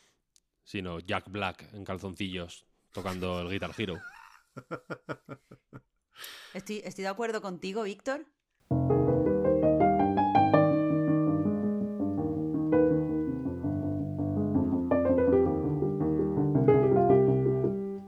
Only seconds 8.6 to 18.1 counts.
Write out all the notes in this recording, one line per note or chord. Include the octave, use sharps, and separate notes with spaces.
F1
D#2 G#4
D#2 B4
G3 B4
D#2 C5
D#2 D#5
G3 F5
G2 G5
G2 G#5
G#1 G5
D#3 D5
D#3
D#3
D#3
G2
G#3
G#3
G#3
G2
D#2
D#2
D#3
D#2 B4
D#3
D#2
C3
F2
G1
G1
G1
G1
G#3
F2
F2
F2 D5
F2 C5
B4
F2
G4
D#2 G4
D3
G3
D#2
G3
D3
C2
G#4
C2
G4
G3 F4
C2 G4
C2
G3
G3